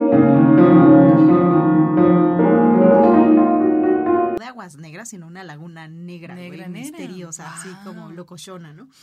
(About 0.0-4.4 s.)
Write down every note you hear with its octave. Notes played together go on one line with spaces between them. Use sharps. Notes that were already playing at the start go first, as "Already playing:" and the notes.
Already playing: A#3 C#4 D#4
C#3
D#3
F3
D#3
C#3
D#3
F3
D#3
D#3
F3
A#3
G#3
F#3
G#3
A#3
F4
D#4
F4
F#4
F#4
F4